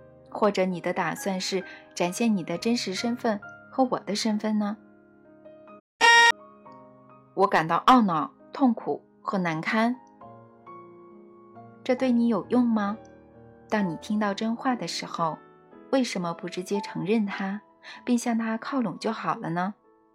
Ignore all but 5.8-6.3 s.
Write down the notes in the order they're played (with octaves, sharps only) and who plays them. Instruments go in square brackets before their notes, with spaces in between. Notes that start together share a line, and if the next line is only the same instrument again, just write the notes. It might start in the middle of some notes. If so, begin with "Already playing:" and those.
[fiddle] A#4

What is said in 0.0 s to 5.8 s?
或者你的打算是展现你的真实身份和我的身份呢？